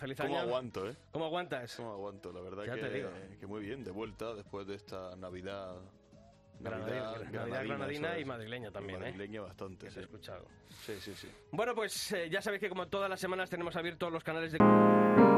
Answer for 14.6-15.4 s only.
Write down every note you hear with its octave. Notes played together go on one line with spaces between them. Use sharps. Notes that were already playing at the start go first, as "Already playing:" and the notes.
Already playing: A#2 F3 G#3 C4 D#4 G4
C#3 G3 A#3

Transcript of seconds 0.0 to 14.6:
Feliz ¿Cómo año. aguanto, eh? ¿Cómo aguantas? ¿Cómo aguanto? La verdad Ya que, te digo. que muy bien, de vuelta después de esta Navidad. Granadina, y madrileña también, Y ¿eh? Madrileña bastante, Que sí. he escuchado. Sí, sí, sí. Bueno, pues eh, ya sabéis que como todas las semanas tenemos abiertos los canales de